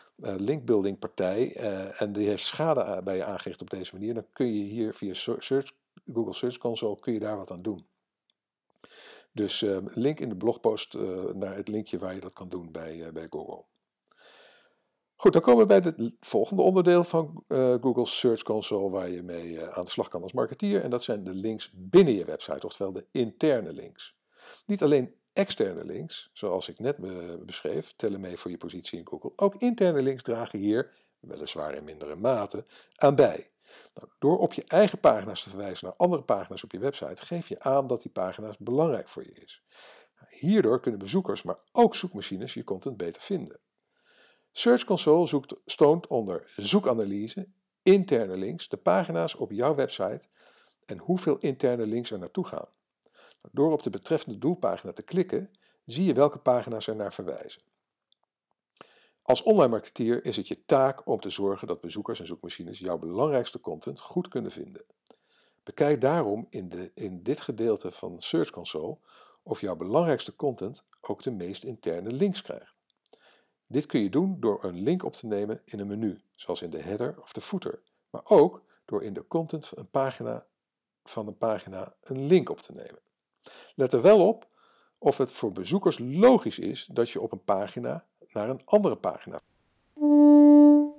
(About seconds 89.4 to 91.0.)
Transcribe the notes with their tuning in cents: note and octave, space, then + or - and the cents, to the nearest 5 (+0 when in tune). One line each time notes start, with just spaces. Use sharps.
D4 +0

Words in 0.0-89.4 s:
linkbuilding partij en die heeft schade bij je aangericht op deze manier, dan kun je hier via search, Google Search Console kun je daar wat aan doen. Dus uh, link in de blogpost uh, naar het linkje waar je dat kan doen bij, uh, bij Google. Goed, dan komen we bij het volgende onderdeel van Google Search Console waar je mee aan de slag kan als marketeer. En dat zijn de links binnen je website, oftewel de interne links. Niet alleen externe links, zoals ik net beschreef, tellen mee voor je positie in Google. Ook interne links dragen hier, weliswaar in mindere mate, aan bij. Nou, door op je eigen pagina's te verwijzen naar andere pagina's op je website, geef je aan dat die pagina's belangrijk voor je is. Hierdoor kunnen bezoekers, maar ook zoekmachines je content beter vinden. Search Console zoekt, stoont onder zoekanalyse, interne links, de pagina's op jouw website en hoeveel interne links er naartoe gaan. Nou, door op de betreffende doelpagina te klikken, zie je welke pagina's er naar verwijzen. Als online marketeer is het je taak om te zorgen dat bezoekers en zoekmachines jouw belangrijkste content goed kunnen vinden. Bekijk daarom in, de, in dit gedeelte van Search Console of jouw belangrijkste content ook de meest interne links krijgt. Dit kun je doen door een link op te nemen in een menu, zoals in de header of de footer, maar ook door in de content van een pagina, van een, pagina een link op te nemen. Let er wel op of het voor bezoekers logisch is dat je op een pagina naar een andere pagina